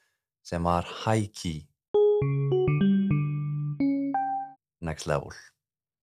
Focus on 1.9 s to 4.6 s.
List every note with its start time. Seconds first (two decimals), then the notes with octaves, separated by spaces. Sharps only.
1.94 G#4
2.22 C#3
2.52 F#4
2.68 D3
2.81 G3
3.11 D3
3.80 C#4
4.14 G5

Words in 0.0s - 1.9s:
sem var high key